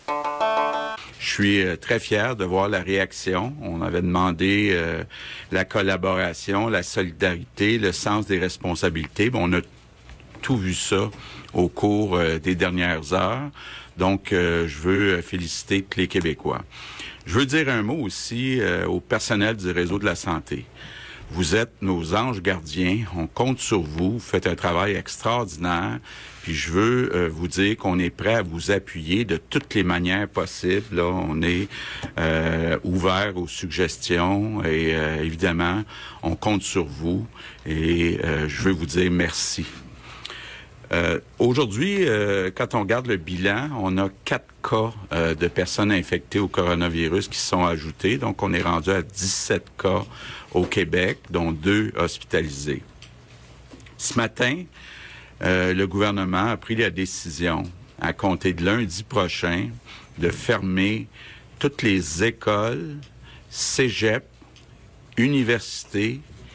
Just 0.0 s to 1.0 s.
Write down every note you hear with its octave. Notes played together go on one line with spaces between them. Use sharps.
D3
D3
A3
D3
A3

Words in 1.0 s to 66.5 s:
je suis euh, très fier de voir la réaction. On avait demandé euh, la collaboration, la solidarité, le sens des responsabilités. Bon, on a tout vu ça au cours euh, des dernières heures. Donc, je veux féliciter les Québécois. Je veux dire un mot aussi au personnel du réseau de la santé. Vous êtes nos anges gardiens. On compte sur vous. Vous faites un travail extraordinaire. Puis je veux euh, vous dire qu'on est prêt à vous appuyer de toutes les manières possibles. Là, on est euh, ouvert aux suggestions et euh, évidemment, on compte sur vous. Et je veux vous dire merci. Aujourd'hui, quand on regarde le bilan, on a quatre cas de personnes infectées au coronavirus qui sont ajoutés. Donc, on est rendu à 17 cas au Québec, dont deux hospitalisés. Ce matin, euh, le gouvernement a pris la décision, à compter de lundi prochain, de fermer toutes les écoles, cégep, universités